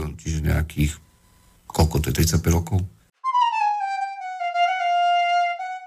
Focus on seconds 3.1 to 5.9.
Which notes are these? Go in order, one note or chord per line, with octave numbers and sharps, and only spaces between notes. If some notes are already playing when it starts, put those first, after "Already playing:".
C6
B5
A#5
A5
G#5
G5
G5
F#5
F5
F5
F#5
F5
F#5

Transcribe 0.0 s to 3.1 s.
čiže nejakých, koľko to je, 35 rokov,